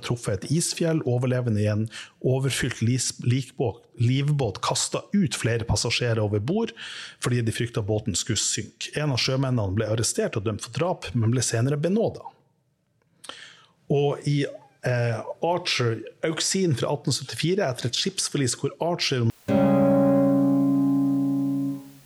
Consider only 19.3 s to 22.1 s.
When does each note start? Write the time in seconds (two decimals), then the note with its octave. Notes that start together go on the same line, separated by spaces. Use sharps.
19.48 C#3 G3 G#3 C#4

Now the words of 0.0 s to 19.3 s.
ha truffet et isfjell. Overlevende i en overfylt livbåt kasta ut flere passasjerer over bord fordi de frykta båten skulle synke. En av sjømennene ble arrestert og dømt for drap, men ble senere benåda. Og i eh, Archer Auksin fra 1874 etter et skipsforlis hvor Archer og